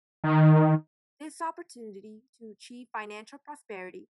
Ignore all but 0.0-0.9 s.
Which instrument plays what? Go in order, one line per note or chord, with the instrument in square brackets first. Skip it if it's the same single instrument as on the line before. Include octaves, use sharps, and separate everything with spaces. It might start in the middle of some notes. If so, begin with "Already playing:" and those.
[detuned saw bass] D#3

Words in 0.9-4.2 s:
This opportunity to achieve financial prosperity